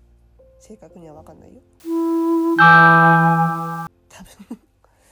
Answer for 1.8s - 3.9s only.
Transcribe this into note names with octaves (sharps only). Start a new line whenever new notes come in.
E4
E3 G#5 D6 E6 G6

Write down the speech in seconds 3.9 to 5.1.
多分。